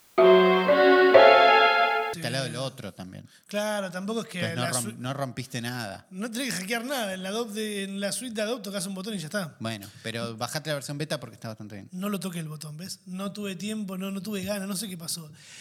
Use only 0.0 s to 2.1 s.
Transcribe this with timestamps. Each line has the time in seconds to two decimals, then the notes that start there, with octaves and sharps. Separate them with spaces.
0.18 F#3 F#4 C5 E5
0.68 C#4 F#4 D5
1.14 A4 C5 C#5 E5 F5 G#5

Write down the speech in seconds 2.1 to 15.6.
instalado el otro también. Claro, tampoco es que. No, rompiste nada. no tenés que hackear nada. En la, de- en la suite de Adobe tocas un botón y ya está. Bueno, pero bajate la versión beta porque está bastante bien. No lo toqué el botón, ¿ves? No tuve tiempo, no, no tuve ganas, no sé qué pasó.